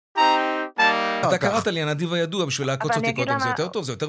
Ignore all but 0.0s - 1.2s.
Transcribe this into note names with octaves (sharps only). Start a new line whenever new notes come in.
C4 D#4 G4 A#5
G3 A#3 D#4 A5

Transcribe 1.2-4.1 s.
לא, אתה קראת לי הנדיב הידוע בשביל לעקוץ אותי קודם, זה יותר טוב, זה יותר